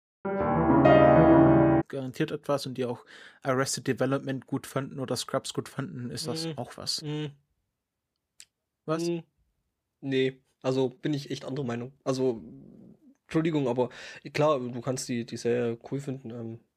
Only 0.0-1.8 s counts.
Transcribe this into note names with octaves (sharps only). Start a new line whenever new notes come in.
G3
D#2
E3
C#3
G3 D#5 F5
D#2
E3
C#3
G3